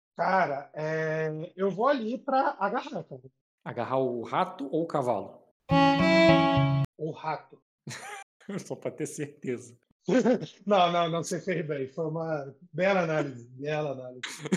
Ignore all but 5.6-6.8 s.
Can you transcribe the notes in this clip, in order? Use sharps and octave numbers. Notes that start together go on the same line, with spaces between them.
E3 C#4
F#3 E4
E3 C#4
C#3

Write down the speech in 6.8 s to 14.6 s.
O rato. Só pra ter certeza. Não, não, não, você fez bem. Foi uma bela análise. Bela análise.